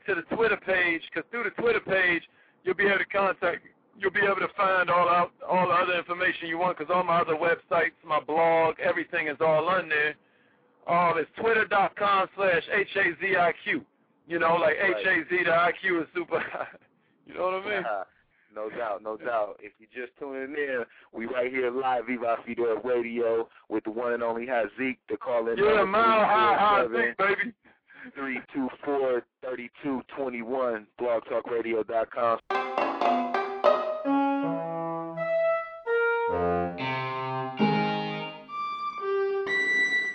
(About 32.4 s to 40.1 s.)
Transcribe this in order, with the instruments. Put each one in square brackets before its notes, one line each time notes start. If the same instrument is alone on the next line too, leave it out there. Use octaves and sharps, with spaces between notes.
[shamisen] C4 G4
E3 C#4
F3 B3
G4
D5 D#5
[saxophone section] C#4
E3
E5
A#4
F2
[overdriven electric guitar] C3
[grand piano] D#3 G#3 C4 [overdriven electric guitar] D#4 A#4
[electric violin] D6
G4
B6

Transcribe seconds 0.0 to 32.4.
to the Twitter page, because through the Twitter page, you'll be able to contact, you'll be able to find all out, all the other information you want, because all my other websites, my blog, everything is all on there. Um, it's twitter.com slash H-A-Z-I-Q. You know, like Right. H-A-Z, the IQ is super high. You know what I mean? Uh-huh. no doubt, no doubt. If you're just tuning in, we right here live, Viva Fidel Radio, with the one and only Haziq, the call in Yeah, mile high, high, 347 big baby. 324-3221, blogtalkradio.com